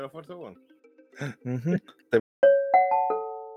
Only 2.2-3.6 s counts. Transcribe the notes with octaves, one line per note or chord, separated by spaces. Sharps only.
C#5
F#5
A5
A4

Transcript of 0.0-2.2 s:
la fuerza, weón. Te